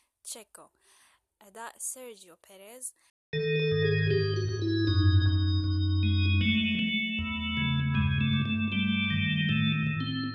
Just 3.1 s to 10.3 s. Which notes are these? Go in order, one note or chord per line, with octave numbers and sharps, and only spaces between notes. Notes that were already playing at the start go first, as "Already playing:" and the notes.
D#3 A4
A4
G#2
G#4
G#2 G4
F#4
G#2
E4
F#2 D#4
F#2
F#2
G#3
F#3 A3
F#3
E2
C#3
G2 G#3
A3
G2
A3
G3 A3
D#3
A2 A3
A2
C4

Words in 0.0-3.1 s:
تشيكو. أداء سيرجيو بيريز.